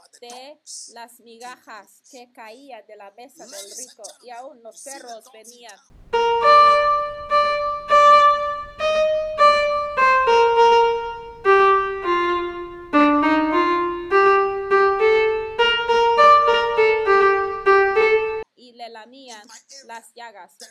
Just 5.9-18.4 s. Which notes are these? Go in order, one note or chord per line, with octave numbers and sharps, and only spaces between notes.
A#4
D5
D5
D5
D#5
D5
C5
A#4
A#4
G4
F4
D4
D#4
F4
G4
G4
A4
A#4
A#4
D5
A#4
A4
G4
G4
A4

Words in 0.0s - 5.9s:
de las migajas que caían de la mesa del rico y aún los perros venían